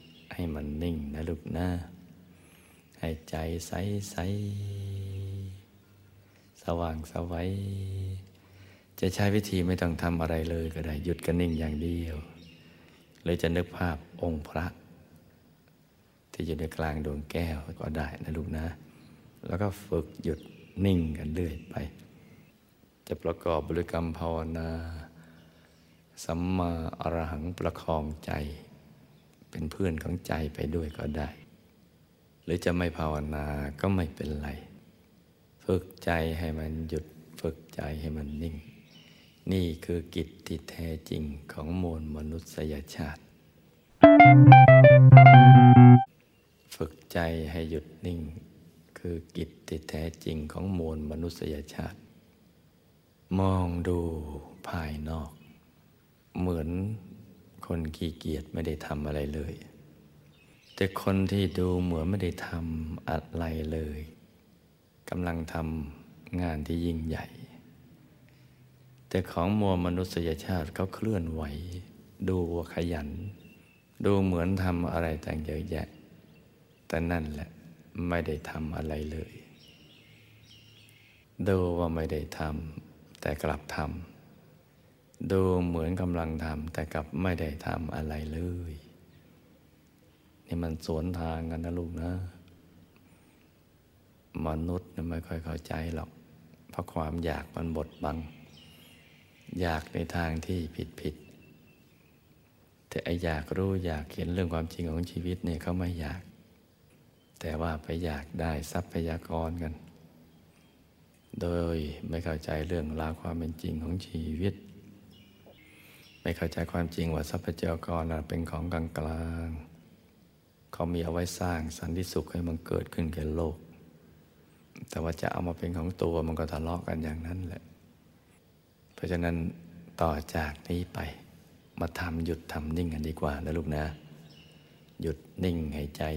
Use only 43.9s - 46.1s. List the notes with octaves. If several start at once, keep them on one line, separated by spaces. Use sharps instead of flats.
D4 E5
F5
C3
C3
G5
C3 E5
D5
C3
C3 F5
F5
B2 G5
B2
B2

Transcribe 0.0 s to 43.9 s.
ให้มันนิ่งนะลูกนะให้ใจใสใสสว่างสวัยจะใช้วิธีไม่ต้องทำอะไรเลยก็ได้ หยุดกันนิ่งอย่างเดียวเลยจะนึกภาพองค์พระที่อยู่ในกลางดวงแก้วก็ได้นะลูกนะแล้วก็ฝึกหยุดนิ่งกันเรื่อยไปจะประกอบบริกรรมภาวนาสัมมาอรหังประคองใจเป็นเพื่อนของใจไปด้วยก็ได้หรือจะไม่ภาวนาก็ไม่เป็นไรฝึกใจให้มันหยุดฝึกใจให้มันนิ่งนี่คือกิจที่แท้จริงของมวลมนุษยชาติ